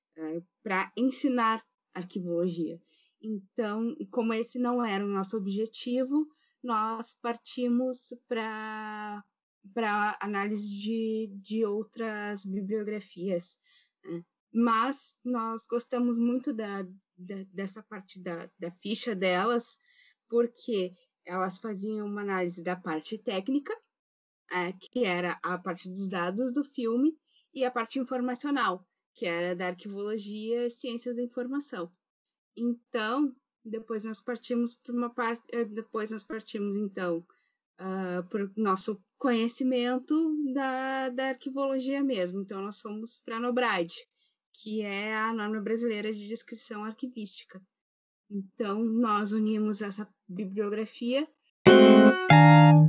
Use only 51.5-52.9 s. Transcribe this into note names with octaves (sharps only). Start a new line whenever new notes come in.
G#3 A3 C4 F#4 C5
D#3 D4 F5 G#5 A#5